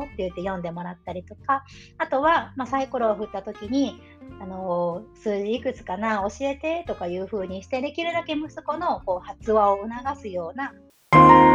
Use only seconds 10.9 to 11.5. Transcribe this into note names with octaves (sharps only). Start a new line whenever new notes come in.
D#2 D#3 C4 F4 C6
A#5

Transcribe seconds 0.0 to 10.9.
って言って読んでもらったりとか、あとは、まあ、サイコロを振った時に、あのー、数字いくつかな、教えてとかいう風にして、できるだけ息子のこう発話を促すような